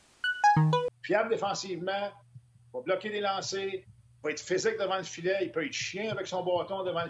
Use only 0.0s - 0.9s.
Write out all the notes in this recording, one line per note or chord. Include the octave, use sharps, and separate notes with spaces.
F#6
G#5
D#3
B4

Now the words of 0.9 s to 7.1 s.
fiable défensivement, va bloquer des lancers, va être physique devant le filet, il peut être chien avec son bâton devant le